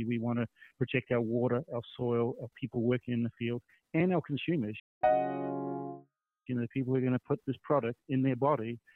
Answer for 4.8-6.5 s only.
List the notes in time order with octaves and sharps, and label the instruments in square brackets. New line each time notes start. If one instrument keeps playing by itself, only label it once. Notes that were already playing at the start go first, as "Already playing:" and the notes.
[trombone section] C#3 F#3 C#4 F4 [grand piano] D#5 F#5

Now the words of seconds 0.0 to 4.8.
We want to protect our water, our soil, our people working in the field, and our consumers.